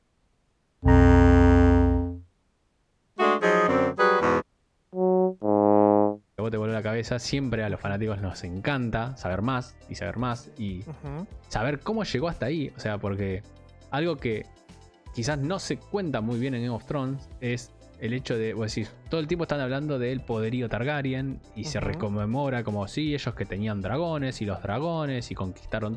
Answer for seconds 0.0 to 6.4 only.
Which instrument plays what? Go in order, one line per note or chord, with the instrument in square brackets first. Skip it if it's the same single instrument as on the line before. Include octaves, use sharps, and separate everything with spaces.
[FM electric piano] B1 A#5 [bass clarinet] F2
[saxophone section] G#3 A3 D4 F#4 G#4
F3 F#3 D#4 G#4
F#2 D3 C4
F#3 G3 F#4 G#4 B4
E2 G#2 B2
[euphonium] F#3
G#2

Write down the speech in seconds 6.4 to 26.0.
a vos te vuelve la cabeza, siempre a los fanáticos nos encanta saber más y saber más y saber cómo llegó hasta ahí. O sea, porque algo que quizás no se cuenta muy bien en Game of Thrones es el hecho de, vos decís, todo el tiempo están hablando del poderío Targaryen y se reconmemora como sí, ellos que tenían dragones y los dragones y conquistaron